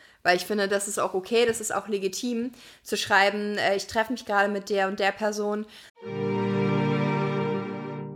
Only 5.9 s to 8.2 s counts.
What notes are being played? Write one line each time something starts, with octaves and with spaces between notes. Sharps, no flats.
A#2 D3 G3 A#4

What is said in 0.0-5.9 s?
Weil ich finde, das ist auch okay, das ist auch legitim, zu schreiben, äh, ich treffe mich gerade mit der und der Person.